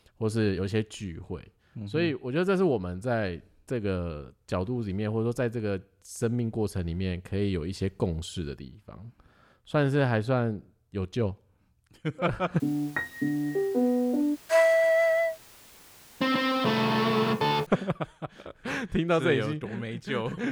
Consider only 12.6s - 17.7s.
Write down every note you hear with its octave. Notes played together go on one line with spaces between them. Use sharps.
D3
A#6
D3
G4
B3
D4
E5
C4
C4
C2 A3
D2 A4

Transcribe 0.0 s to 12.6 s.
或是有一些聚会。所以我觉得这是我们在这个角度里面，或者说在这个生命过程里面，可以有一些共识的地方，算是还算有救。